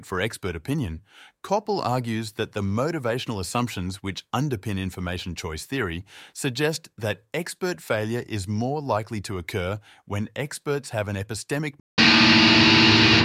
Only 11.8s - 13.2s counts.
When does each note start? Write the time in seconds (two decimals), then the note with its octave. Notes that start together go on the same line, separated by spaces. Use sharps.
11.99 D#2 A2